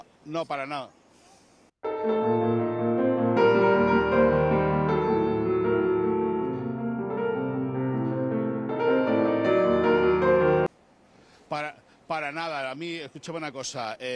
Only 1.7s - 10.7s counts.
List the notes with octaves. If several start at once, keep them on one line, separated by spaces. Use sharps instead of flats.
D#4 A4
A3
A4
A#2
A#2
D#4
A#2
C4
A#2
G3 A#4
G3
A#4
D#2
A#4
G3
D#2 C5
D#3
G3
D#2
F#3 A4
A2
A2
F#3
A2 A#4
F#3
A3
A3
C3
A#3
A#3
G3
A4
G3 A#4
C3
C3
C3
A2
C4
A3
A3
D#4 A4
A#4
C4 A4
A2 D5
D#4
F#3 D5
D#2
D#2 A#4
F#3
D#2 C5
D#3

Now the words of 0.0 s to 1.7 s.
No, para nada.